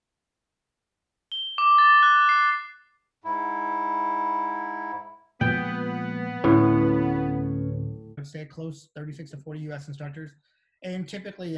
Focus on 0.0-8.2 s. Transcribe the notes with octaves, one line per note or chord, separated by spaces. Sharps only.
G7
D6
A6
F#6
C7
G#2 E4
A#2 F3 G#3 B3 G5
D1 A2 C#4 B4 C#5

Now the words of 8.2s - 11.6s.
would say close 36 to 40 U.S. instructors, and typically,